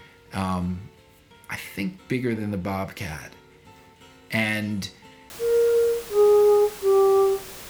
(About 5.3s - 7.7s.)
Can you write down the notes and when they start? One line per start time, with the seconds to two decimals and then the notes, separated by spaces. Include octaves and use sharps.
5.40 A#4
6.11 G#4
6.82 G4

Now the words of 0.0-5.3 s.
Um, I think bigger than the bobcat, and